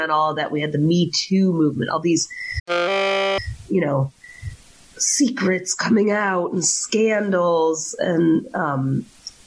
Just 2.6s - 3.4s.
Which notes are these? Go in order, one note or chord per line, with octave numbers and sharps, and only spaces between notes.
F3
G3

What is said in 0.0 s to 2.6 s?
on all that. We had the Me Too movement, all these,